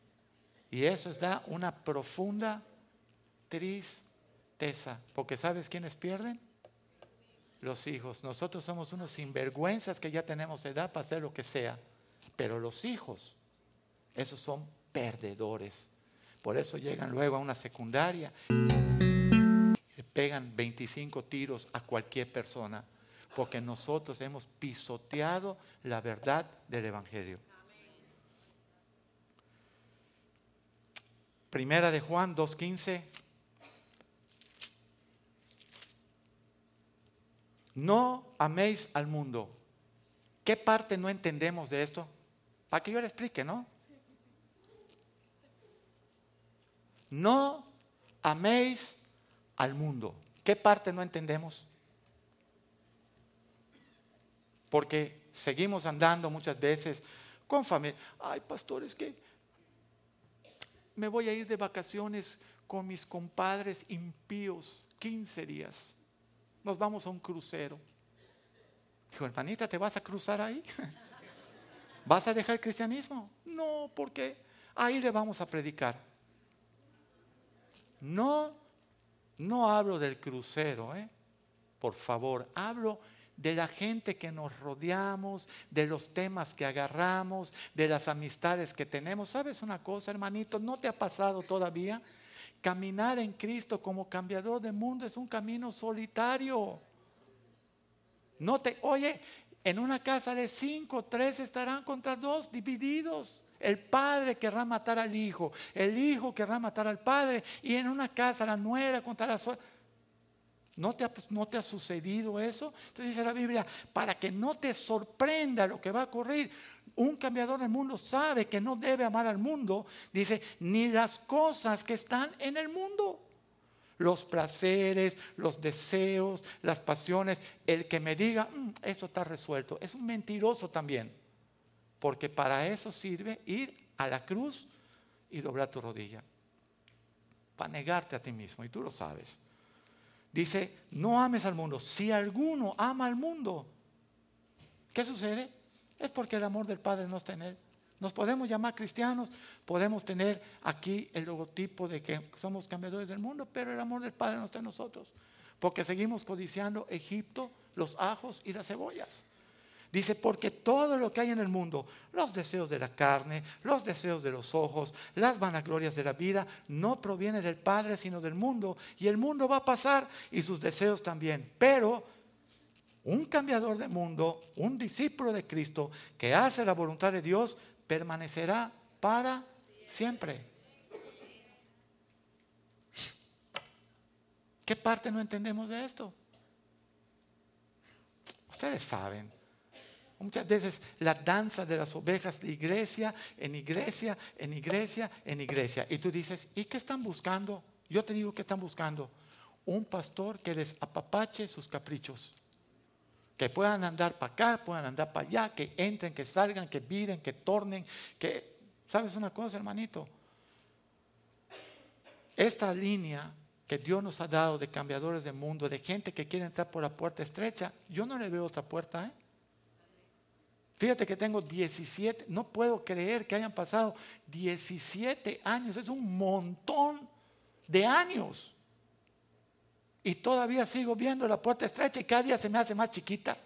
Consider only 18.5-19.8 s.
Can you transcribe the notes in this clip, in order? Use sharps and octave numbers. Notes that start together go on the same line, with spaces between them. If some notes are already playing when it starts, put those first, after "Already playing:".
Already playing: B2 A3
C2
F#3
A3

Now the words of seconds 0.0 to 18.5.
Y eso da una profunda tristeza, porque ¿sabes quiénes pierden? los hijos. Nosotros somos unos sinvergüenzas que ya tenemos edad para hacer lo que sea. Pero los hijos, esos son perdedores. Por eso llegan luego a una secundaria